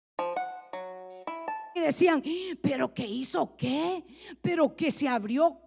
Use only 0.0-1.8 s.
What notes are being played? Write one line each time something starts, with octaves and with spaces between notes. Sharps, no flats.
F3
F#5
F#3
E4
A5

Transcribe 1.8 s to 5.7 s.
y decían, pero que hizo qué, pero que se abrió